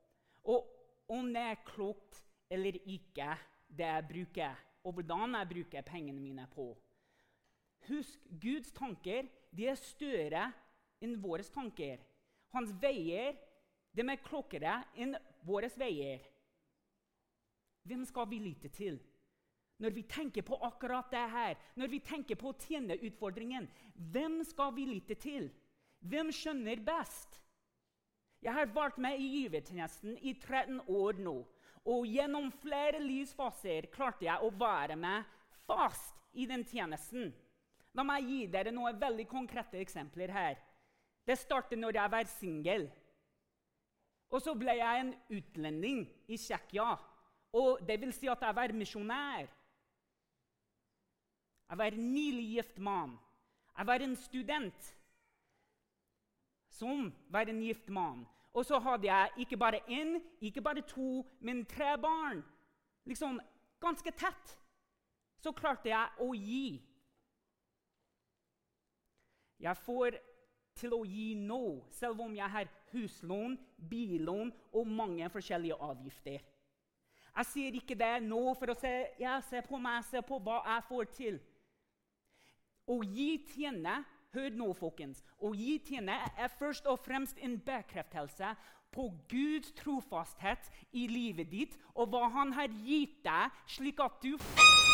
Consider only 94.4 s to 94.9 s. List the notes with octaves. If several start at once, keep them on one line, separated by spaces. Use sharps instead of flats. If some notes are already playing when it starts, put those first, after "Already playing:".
D#6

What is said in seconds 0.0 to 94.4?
og om det er klokt eller ikke det jeg bruker, og hvordan jeg bruker pengene mine på. Husk, Guds tanker de er større enn våre tanker. Hans veier de er klokkere enn våre veier. Hvem skal vi lytte til? Når vi tenker på akkurat det her, når vi tenker på tjenerutfordringen, hvem skal vi lytte til? Hvem skjønner best? Jeg har vært med i givertjenesten i 13 år nå. Og gjennom flere livsfaser klarte jeg å være med fast i den tjenesten. La meg gi dere noen veldig konkrete eksempler her. Det startet når jeg var singel. Og så ble jeg en utlending i Tsjekkia. Og det vil si at jeg var misjonær. Jeg var nylig gift mann. Jeg var en student som var en gift mann. Og så hadde jeg ikke bare én, ikke bare to, men tre barn. Liksom ganske tett. Så klarte jeg å gi. Jeg får til å gi nå, selv om jeg har huslån, billån og mange forskjellige avgifter. Jeg sier ikke det nå for å se, jeg ser på meg, se på hva jeg får til. Å gi tjene Hør nå, folkens. Å gi tjene er først og fremst en bekreftelse på Guds trofasthet i livet ditt og hva Han har gitt deg, slik at du